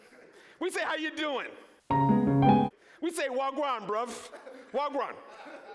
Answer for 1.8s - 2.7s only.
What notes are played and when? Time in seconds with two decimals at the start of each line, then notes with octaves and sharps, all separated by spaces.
1.90 C#3 A#5
2.09 G#3 B3
2.27 C#3
2.42 G5
2.45 G#3 B3 G#5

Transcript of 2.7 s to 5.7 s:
We say, wagwan, bruv. Wagwan.